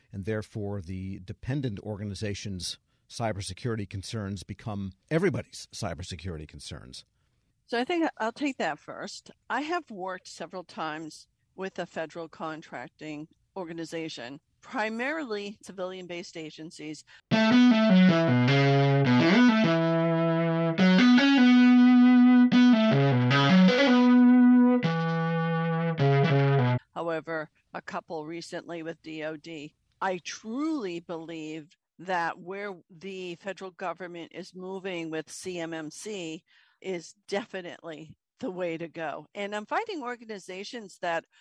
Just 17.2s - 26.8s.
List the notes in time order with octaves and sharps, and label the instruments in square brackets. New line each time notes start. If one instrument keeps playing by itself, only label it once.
[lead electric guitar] A3
B3
A3
F#3
E3
B2
C#3
B2
E3
B3
A3
E3
F#3
B3
C#4
B3
B3
A3
C#3
B2
C#3
F#3
B3
C#4
B3
E3
C#3
E3
C#3
B2